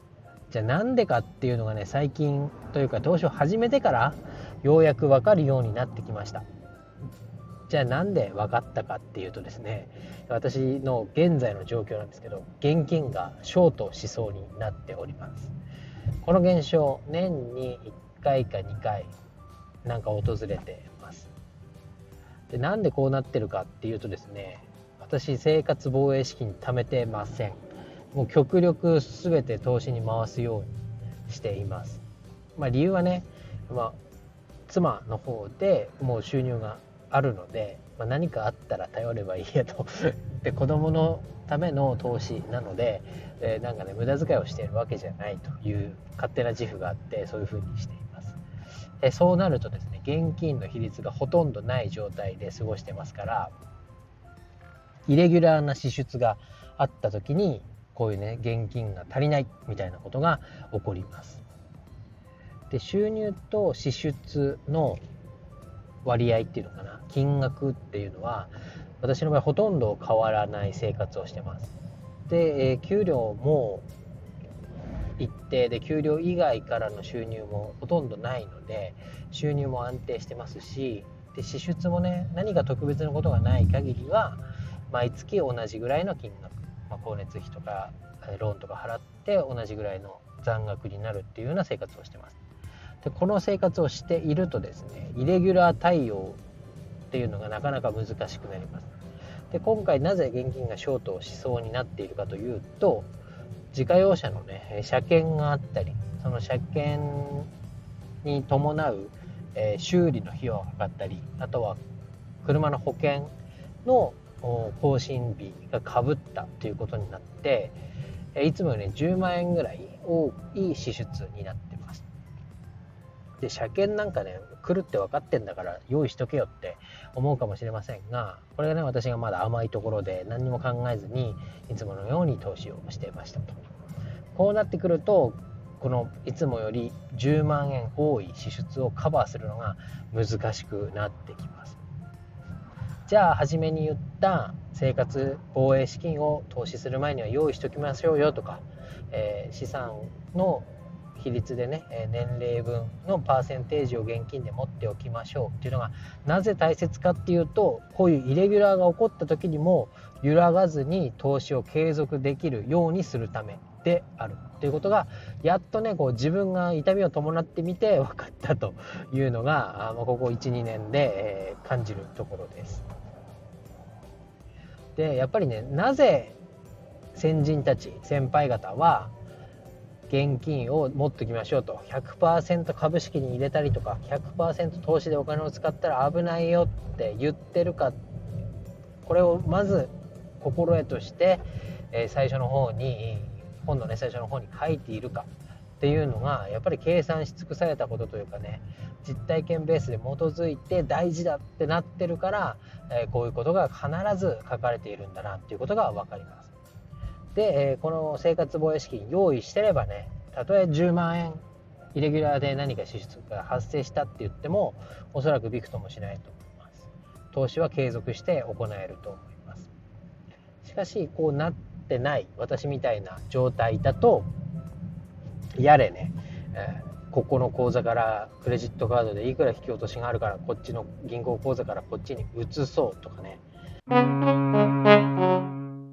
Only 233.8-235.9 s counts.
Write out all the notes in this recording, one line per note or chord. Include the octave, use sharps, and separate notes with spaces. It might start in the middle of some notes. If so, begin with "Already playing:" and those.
C#3 B3
C#4
G#3
G#3
F#3